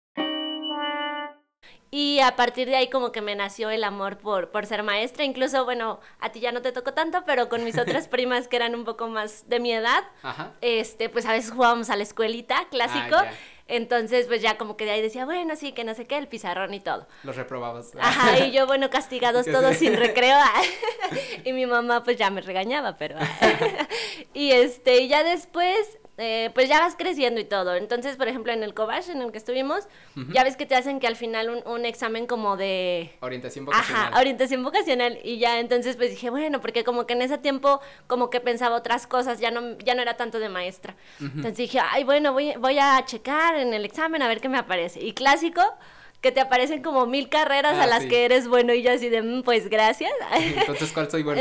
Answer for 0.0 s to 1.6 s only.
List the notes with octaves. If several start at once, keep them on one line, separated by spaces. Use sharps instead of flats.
C#4 D#4 G4 F#7
D4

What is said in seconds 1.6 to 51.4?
Y a partir de ahí como que me nació el amor por, por ser maestra. Incluso, bueno, a ti ya no te tocó tanto, pero con mis otras primas que eran un poco más de mi edad, este pues a veces jugábamos a la escuelita, clásico. Ah, entonces, pues ya como que de ahí decía, bueno, sí, que no sé qué, el pizarrón y todo. Los reprobabas. Ajá, y yo, bueno, castigados todos sin recreo. y mi mamá, pues ya me regañaba, pero. y este, ya después, eh, pues ya vas creciendo y todo. Entonces, por ejemplo, en el Cobach en el que estuvimos, ya ves que te hacen que al final un, examen como de... Orientación vocacional. Ajá, orientación vocacional. Y ya entonces pues dije, bueno, porque como que en ese tiempo como que pensaba otras cosas, ya no, ya no era tanto de maestra. Entonces dije, ay, bueno, voy, voy a checar en el examen a ver qué me aparece. Y clásico, que te aparecen como mil carreras a ah, las que eres bueno y yo así de, mm, pues gracias. Entonces, ¿cuál soy bueno?